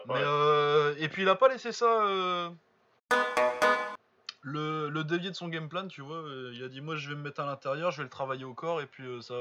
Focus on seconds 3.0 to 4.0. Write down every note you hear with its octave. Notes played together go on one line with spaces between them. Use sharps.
G#3 B3
B2
G#3 B3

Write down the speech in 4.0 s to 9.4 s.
Euh, le, le dévier de son game plan, tu vois, euh, il a dit moi je vais me mettre à l'intérieur, je vais le travailler au corps et puis ça